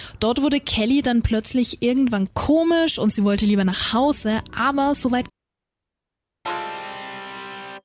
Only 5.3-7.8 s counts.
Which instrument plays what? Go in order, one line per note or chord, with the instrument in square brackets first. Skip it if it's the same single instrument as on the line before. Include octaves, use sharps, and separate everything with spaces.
[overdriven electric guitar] G3 C4 [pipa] G#3 F4 A4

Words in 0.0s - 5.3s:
Dort wurde Kelly dann plötzlich irgendwann komisch und sie wollte lieber nach Hause, aber soweit